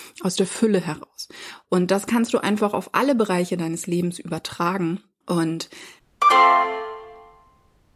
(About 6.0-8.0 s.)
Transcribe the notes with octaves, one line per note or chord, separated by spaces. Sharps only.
D6
A3 C4 F4 C6